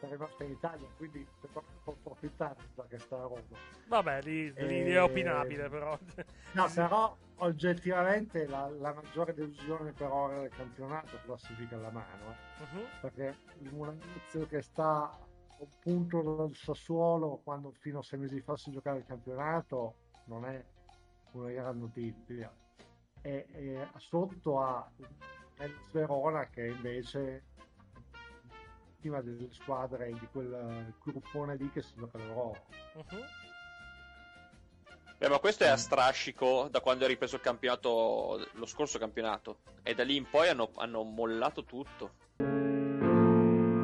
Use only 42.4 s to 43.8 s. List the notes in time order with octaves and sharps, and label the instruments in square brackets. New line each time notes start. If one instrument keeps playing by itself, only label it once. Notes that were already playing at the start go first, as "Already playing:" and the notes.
Already playing: [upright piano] C#3 A3 C#4
A2 F3 A#3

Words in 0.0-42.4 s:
è rimasta in Italia quindi me può approfittare da questa roba Vabbè, lì, lì è opinabile, però. no però oggettivamente la, la maggiore delusione per ora del campionato classifica alla mano eh. Mhm. perché un inizio che sta a un punto dal Sassuolo quando fino a sei mesi fa si giocava il campionato non è una gran notizia e, e sotto a il Verona che invece l'ultima delle squadre di quel gruppone lì che si gioca l'Europa Mhm. Beh, ma questo è a strascico da quando è ripreso il campionato, lo scorso campionato. E da lì in poi hanno, hanno mollato tutto.